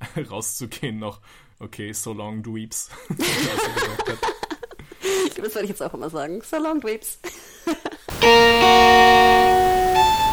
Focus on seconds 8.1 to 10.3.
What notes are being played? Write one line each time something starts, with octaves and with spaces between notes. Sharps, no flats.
A#3 A#4
F#4
A5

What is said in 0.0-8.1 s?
rauszugehen noch, okay, so long dweeps. das würde ich jetzt auch immer sagen. So long dweeps.